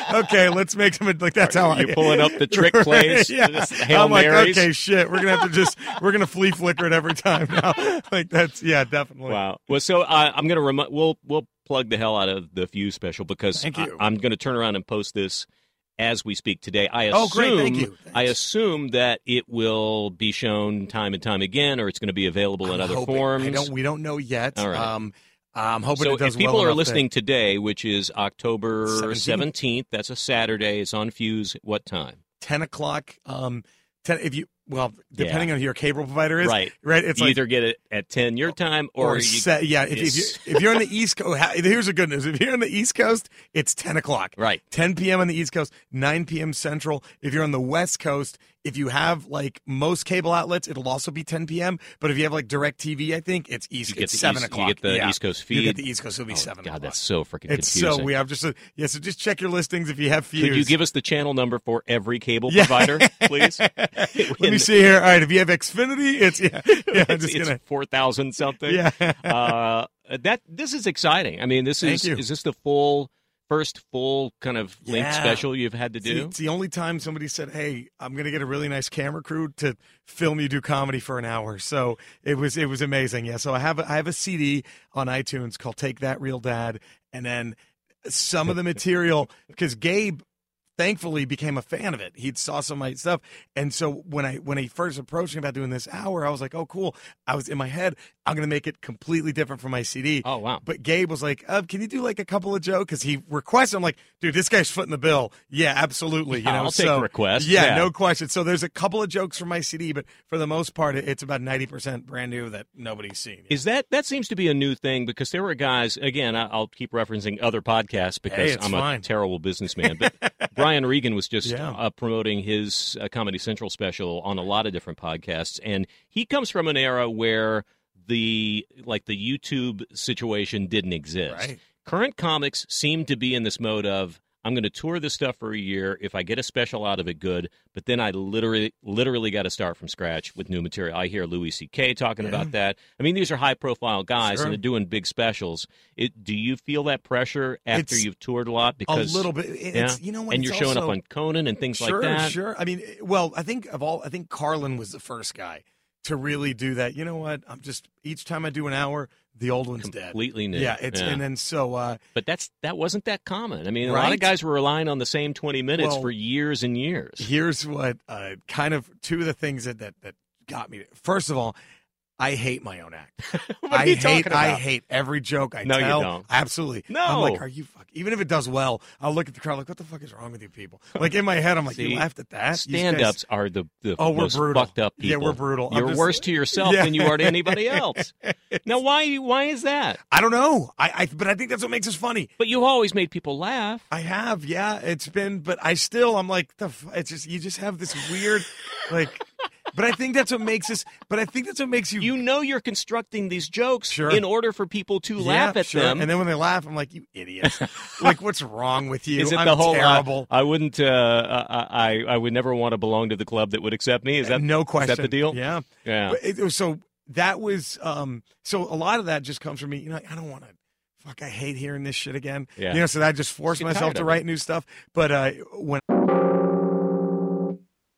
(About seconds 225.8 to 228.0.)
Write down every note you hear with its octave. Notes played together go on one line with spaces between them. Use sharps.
F#3 G3 A#3 C4 D#4 F#4
F3 F#3 C#4 G4 A#4 C5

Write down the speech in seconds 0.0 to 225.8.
Okay, let's make some like that's how I. You're pulling up the trick plays, yeah, I'm like, Marys. okay, shit. We're gonna have to just we're gonna flea flicker it every time now. like that's yeah, definitely. Wow. Well, so uh, I'm going to rem- we'll we'll plug the hell out of the Fuse special because you. I, going to turn around and post this as we speak today. I assume Oh, great. Thank you. I assume that it will be shown time and time again, or it's going to be available in I'm other hoping. forms. Don't. We don't know yet. All right. Um, I'm hoping so it does if people well are listening today, which is October 17th. 17th, that's a Saturday. It's on Fuse. What time? 10 o'clock. Um, 10. If you well, depending on who your cable provider is, Right. Right. It's you like either get it at 10 your time, or, or, you, set, yeah. If, if it's- you if you're on the East Coast, here's the good news. If you're on the East Coast, it's 10 o'clock. right. 10 p.m. on the East Coast, 9 p.m. Central. If you're on the West Coast, if you have like most cable outlets, it'll also be 10 p.m. But if you have like DirecTV, I think it's East. You get it's seven East- you o'clock. get the Yeah. East Coast feed. You get the East Coast. It'll be Oh, seven. God, o'clock. that's so freaking It's confusing. so we have just a, yeah. So just check your listings if you have Fuse. Could you give us the channel number for every cable Yeah. provider, please? Let me see here. All right, if you have Xfinity, it's yeah. yeah I'm It's, just gonna four thousand something. yeah. Uh, that this is exciting. I mean, this Thank is you. is this the full first full kind of linked Yeah. special you've had to do? It's the only time somebody said, "Hey, I'm going to get a really nice camera crew to film you do comedy for an hour." So it was it was amazing. Yeah. So I have a, I have a CD on iTunes called "Take That Real Dad," and then some of the material because Gabe thankfully became a fan of it. He saw some of my stuff, and so when I when he first approached me about doing this hour, I was like, "Oh, cool." I was in my head, I'm going to make it completely different from my CD. Oh wow! But Gabe was like, uh, "Can you do like a couple of jokes?" Because he requested. I'm like, "Dude, this guy's footing the bill." Yeah, absolutely. You know, I'll take so, requests. Yeah, Yeah. no question. So there's a couple of jokes from my CD, but for the most part, it's about ninety percent brand new that nobody's seen. Is that that seems to be a new thing because there were guys again. I'll keep referencing other podcasts because it's I'm fine. a terrible businessman. But Brian Regan was just Yeah. uh, promoting his uh, Comedy Central special on a lot of different podcasts, and he comes from an era where the like the YouTube situation didn't exist. Right. Current comics seem to be in this mode of I'm going to tour this stuff for a year. If I get a special out of it, good. But then I literally, literally got to start from scratch with new material. I hear Louis C.K. talking Yeah. about that. I mean, these are high profile guys Sure. and they're doing big specials. It, do you feel that pressure after It's you've toured a lot? Because a little bit. It's, You know what? and you're showing also- up on Conan and things sure, like that. Sure, sure, I mean, well, I think of all, I think Carlin was the first guy to really do that. You know what? I'm just each time I do an hour, the old one's dead. Completely new. Yeah, it's and then so uh, but that's that wasn't that common. I mean, a lot of guys were relying on the same 20 minutes Well, for years and years. here's what uh, kind of two of the things that, that that got me. First of all, I hate my own act. what are I you hate talking about? I hate every joke I No, you don't. Absolutely. No. I'm like, are you fuck? Even if it does well, I'll look at the crowd like, what the fuck is wrong with you people? Like in my head, I'm like, See, you laughed at that. You Stand ups are the, the Oh, we're most brutal. fucked up people. Yeah, we're brutal. You're just- worse to yourself Yeah. than you are to anybody else. now, why why is that? I don't know. I, I but I think that's what makes us funny. But you've always made people laugh. I have, yeah. It's been, but I still, I'm like, the. f- It's just you just have this weird, like. But I think that's what makes us. But I think that's what makes you. You know you're constructing these jokes Sure. in order for people to Yeah, laugh at sure. them. and then when they laugh, I'm like, you idiot! like, what's wrong with you? is it I'm the whole uh, terrible? I wouldn't. Uh, I I would never want to belong to the club that would accept me. Is that no question? Is that the deal? Yeah. Yeah. But it, so that was um so a lot of that just comes from me you know i don't want to fuck i hate hearing this shit again Yeah. you know so I just forced myself to of write new stuff but uh when